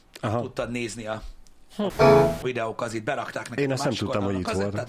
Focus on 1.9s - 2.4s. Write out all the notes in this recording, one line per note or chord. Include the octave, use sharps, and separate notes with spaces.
E2 C#3 E3 A3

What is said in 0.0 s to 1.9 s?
Aha. tudtad nézni a, a hm.